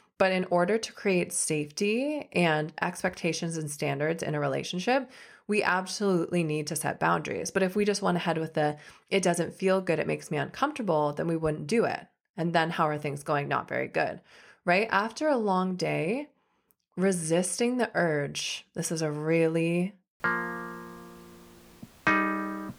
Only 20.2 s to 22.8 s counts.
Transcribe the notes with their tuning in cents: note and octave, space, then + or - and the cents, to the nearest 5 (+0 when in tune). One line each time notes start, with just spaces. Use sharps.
F3 +0 A#3 +0
G3 +0 D#4 +10 G#4 +40